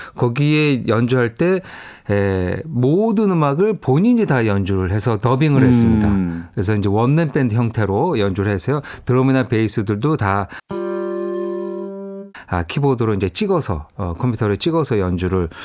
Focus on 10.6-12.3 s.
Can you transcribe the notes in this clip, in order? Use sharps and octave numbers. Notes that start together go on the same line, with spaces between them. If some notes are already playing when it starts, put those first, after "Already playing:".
G3 F4